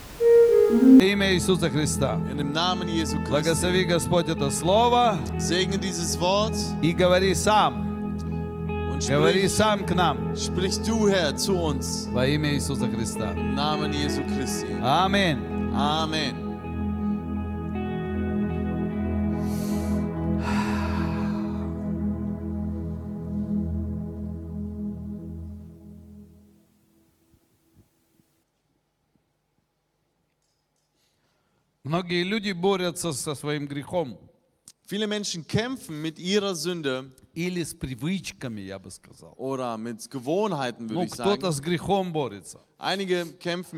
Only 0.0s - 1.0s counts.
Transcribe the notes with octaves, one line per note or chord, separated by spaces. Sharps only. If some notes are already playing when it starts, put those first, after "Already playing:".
A#4
G#4
A#3
C4